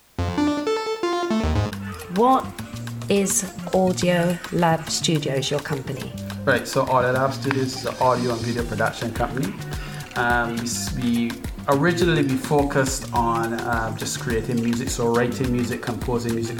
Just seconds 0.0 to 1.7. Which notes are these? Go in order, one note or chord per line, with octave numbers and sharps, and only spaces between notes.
F2
D4
A4
F4
A3
D#2
G#2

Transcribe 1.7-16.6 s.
what is Audio Lab Studios, your company? Right, so Audio Lab Studios is an audio and video production company. Um, we, we originally we focused on um, just creating music, so writing music, composing music,